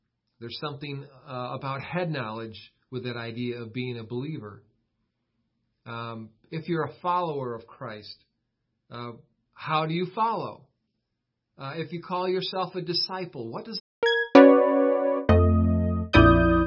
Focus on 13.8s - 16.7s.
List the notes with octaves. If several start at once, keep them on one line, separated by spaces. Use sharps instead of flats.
A#4 G#6
C#4 F#4 B4 C#5 D5
F2 A3 D#5
A#1 F2 E4 D5 D#6 G6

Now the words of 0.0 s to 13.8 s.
There's something uh, about head knowledge with that idea of being a believer. Um, if you're a follower of Christ, uh, how do you follow? Uh, if you call yourself a disciple, what does